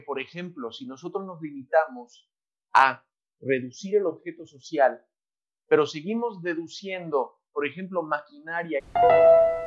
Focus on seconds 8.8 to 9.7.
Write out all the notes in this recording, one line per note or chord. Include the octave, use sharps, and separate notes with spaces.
F5
B4
E5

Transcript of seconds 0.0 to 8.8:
por ejemplo, si nosotros nos limitamos a reducir el objeto social, pero seguimos deduciendo, por ejemplo, maquinaria,